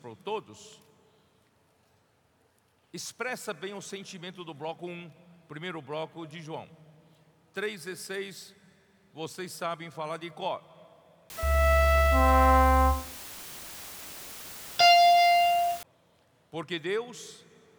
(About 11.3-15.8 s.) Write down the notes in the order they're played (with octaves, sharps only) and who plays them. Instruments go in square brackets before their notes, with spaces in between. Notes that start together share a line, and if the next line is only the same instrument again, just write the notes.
[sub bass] C#2 [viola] E5
[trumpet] C4
[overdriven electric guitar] F5